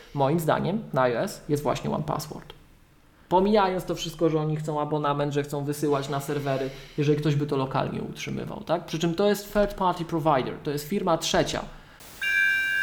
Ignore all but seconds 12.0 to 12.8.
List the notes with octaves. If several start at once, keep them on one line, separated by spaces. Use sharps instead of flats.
G6 G#6 D7 F7